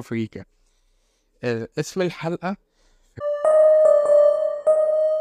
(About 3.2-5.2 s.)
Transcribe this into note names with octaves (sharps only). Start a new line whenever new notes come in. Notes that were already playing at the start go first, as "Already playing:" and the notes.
Already playing: D5
D#5
D5
D5
D#5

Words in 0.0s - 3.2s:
فريكا آه، اسم الحلقة في